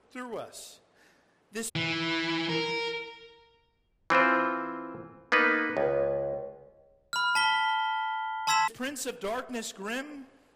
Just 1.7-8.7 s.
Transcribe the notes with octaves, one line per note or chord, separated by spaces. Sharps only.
E3
A#4
E3 C4 F4 C5
A#3 B3 D#4 B4
C#2
B5 F6
A5 B6 G7
A5 C6 E6 G#6 B6 E7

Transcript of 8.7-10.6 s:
prince of darkness grim,